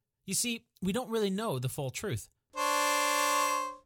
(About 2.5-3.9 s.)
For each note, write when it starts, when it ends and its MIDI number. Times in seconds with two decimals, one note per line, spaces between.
2.56 3.77 62
2.56 3.77 72
2.56 3.77 73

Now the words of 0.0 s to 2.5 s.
You see, we don't really know the full truth,